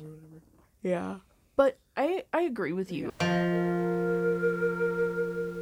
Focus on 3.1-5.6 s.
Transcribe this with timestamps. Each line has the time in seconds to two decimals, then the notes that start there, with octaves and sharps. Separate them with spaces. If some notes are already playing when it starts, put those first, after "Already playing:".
3.20 F3 D#5
3.52 A#4